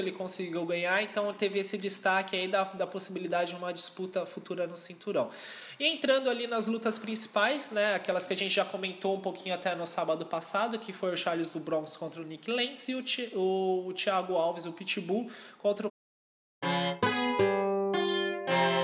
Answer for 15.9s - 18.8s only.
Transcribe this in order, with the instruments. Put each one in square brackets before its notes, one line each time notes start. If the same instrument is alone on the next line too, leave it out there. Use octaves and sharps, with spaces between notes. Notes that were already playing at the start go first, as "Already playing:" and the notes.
[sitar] C#3 F3
[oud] B3 [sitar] G#4 B4
[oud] G3
[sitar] F4
C3 F3 C4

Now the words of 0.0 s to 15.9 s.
ele conseguiu ganhar, então teve esse destaque aí da, da possibilidade de uma disputa futura no cinturão. E entrando ali nas lutas principais, né? Aquelas que a gente já comentou um pouquinho até no sábado passado, que foi o Charles do Bronx contra o Nick Lentz e o, Ti, o, o Thiago Alves, o Pitbull, contra o